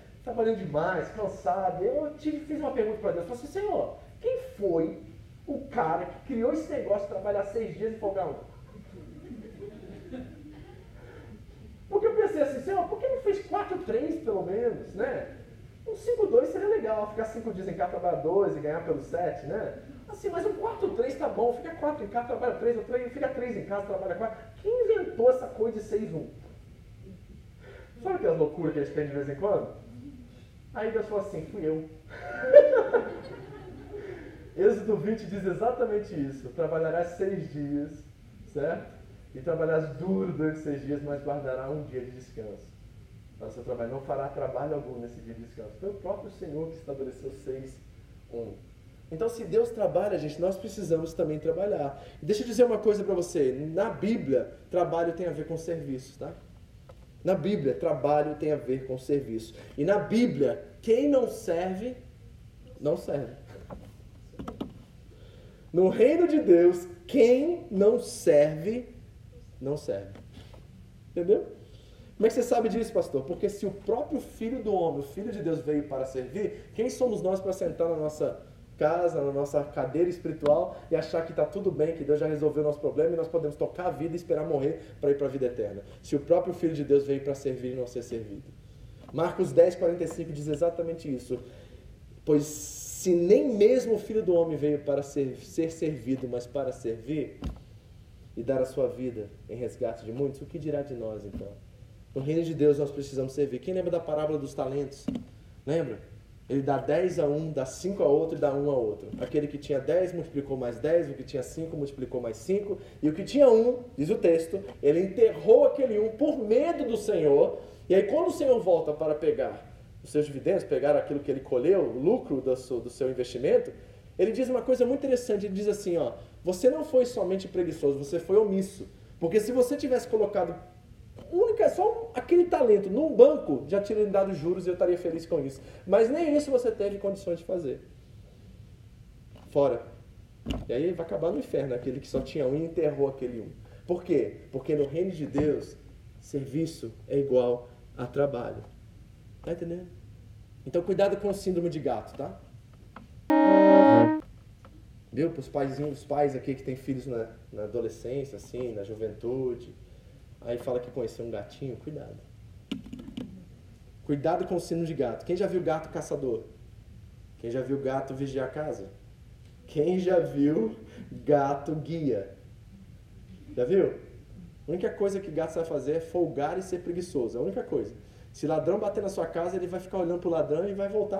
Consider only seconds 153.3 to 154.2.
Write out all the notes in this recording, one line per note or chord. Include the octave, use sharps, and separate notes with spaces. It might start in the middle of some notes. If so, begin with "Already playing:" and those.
Already playing: C#4 D#4
G3
C#4
A#2